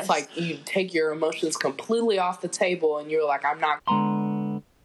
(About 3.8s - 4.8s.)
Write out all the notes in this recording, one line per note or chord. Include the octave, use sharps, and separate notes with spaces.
D3 G#3 B3 A#5 C6